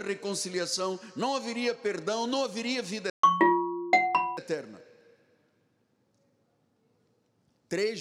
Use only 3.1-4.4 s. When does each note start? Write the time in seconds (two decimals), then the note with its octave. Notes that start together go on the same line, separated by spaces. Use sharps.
3.23 C#6
3.41 F4
3.93 F#5
4.15 B5